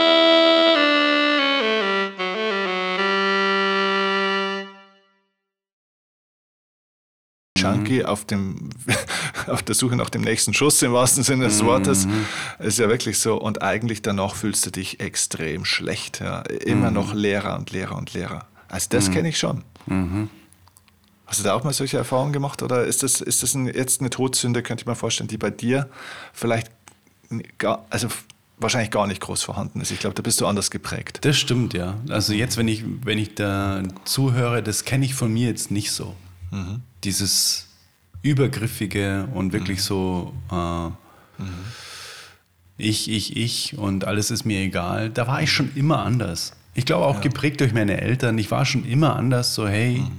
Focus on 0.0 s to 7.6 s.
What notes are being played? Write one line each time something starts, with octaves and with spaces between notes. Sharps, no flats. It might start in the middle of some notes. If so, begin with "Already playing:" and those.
Already playing: E4
D4
C#4
A3
G3
F#3
A3
G3
F#3
G3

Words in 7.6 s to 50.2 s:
Junkie auf, dem, auf der Suche nach dem nächsten Schuss im wahrsten Sinne des Wortes. Mhm. Ist ja wirklich so. Und eigentlich danach fühlst du dich extrem schlecht. Ja. Immer mhm. noch leerer und leerer und leerer. Also das mhm. kenne ich schon. Mhm. Hast du da auch mal solche Erfahrungen gemacht oder ist das, ist das ein, jetzt eine Todsünde, könnte ich mir vorstellen, die bei dir vielleicht gar, also wahrscheinlich gar nicht groß vorhanden ist. Ich glaube, da bist du anders geprägt. Das stimmt, ja. Also jetzt, wenn ich, wenn ich da zuhöre, das kenne ich von mir jetzt nicht so. Mhm. Dieses Übergriffige und wirklich mhm. so äh, mhm. ich, ich, ich und alles ist mir egal. Da war ich schon immer anders. Ich glaube auch ja. geprägt durch meine Eltern. Ich war schon immer anders, so hey, mhm.